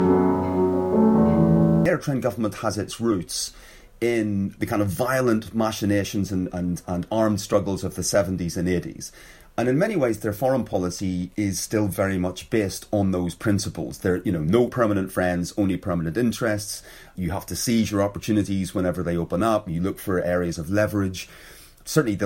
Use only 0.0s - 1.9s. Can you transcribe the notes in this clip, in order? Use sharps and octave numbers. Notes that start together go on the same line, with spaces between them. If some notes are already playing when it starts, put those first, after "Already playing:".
Already playing: F#2 F#3 A4
B3
F#2
F#3
C#4
A3
E2
E3
E2